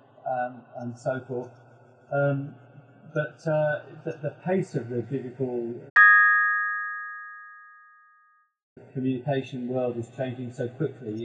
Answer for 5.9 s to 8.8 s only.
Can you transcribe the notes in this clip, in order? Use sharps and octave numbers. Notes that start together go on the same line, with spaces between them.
D#6 G#6 A#6